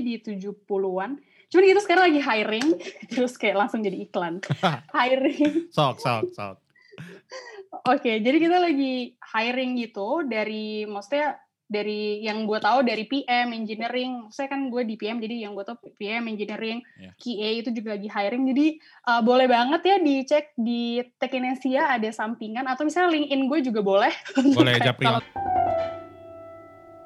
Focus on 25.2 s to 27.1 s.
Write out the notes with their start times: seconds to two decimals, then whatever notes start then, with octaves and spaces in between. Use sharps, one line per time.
25.36 G5
25.46 F#5
25.56 F5
25.66 E5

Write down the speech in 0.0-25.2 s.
di 70-an. Cuman kita sekarang lagi hiring, terus kayak langsung jadi iklan. hiring. Sok, sok, sok. Oke, okay, jadi kita lagi hiring gitu dari, maksudnya dari yang gue tahu dari PM engineering. Saya kan gue di PM jadi yang gue tahu PM engineering yeah. QA itu juga lagi hiring. Jadi uh, boleh banget ya dicek di Tekinesia ada sampingan. Atau misalnya LinkedIn gue juga boleh. Boleh japri kalau